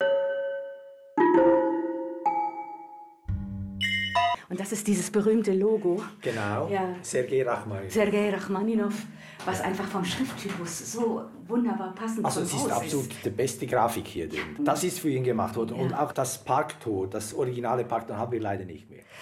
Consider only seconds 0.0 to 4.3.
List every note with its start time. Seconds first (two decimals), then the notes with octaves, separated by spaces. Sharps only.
0.01 C#5
1.18 D#4 F4
1.34 E4 C5
2.26 G#5
3.28 G2
3.81 A#6 C7 F#7
4.15 F5 B5